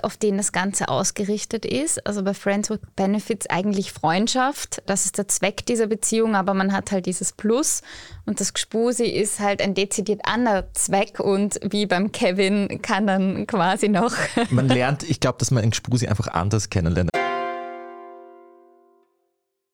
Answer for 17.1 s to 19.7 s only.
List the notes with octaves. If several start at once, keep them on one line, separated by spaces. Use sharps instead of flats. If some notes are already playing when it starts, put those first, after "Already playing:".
B3 F4 G4 C5 F5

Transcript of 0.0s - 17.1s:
auf den das Ganze ausgerichtet ist. Also bei Friends with Benefits eigentlich Freundschaft, das ist der Zweck dieser Beziehung, aber man hat halt dieses Plus und das Gspusi ist halt ein dezidiert anderer Zweck und wie beim Kevin kann dann quasi noch. Man lernt, ich glaube, dass man ein Gspusi einfach anders kennenlernt.